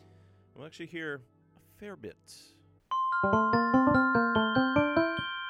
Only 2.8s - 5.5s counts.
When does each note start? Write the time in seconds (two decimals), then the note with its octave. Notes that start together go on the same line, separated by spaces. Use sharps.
2.91 C6
3.12 F6
3.24 G3
3.33 A3 C6
3.53 A#3 A6
3.74 C4 C6
3.87 D4
3.95 C4 F6
4.15 A#3 G6
4.35 A3 G7
4.55 C4 G6
4.76 D4 D7
4.97 E4 G6
5.17 G7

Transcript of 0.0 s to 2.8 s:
We'll actually hear a fair bit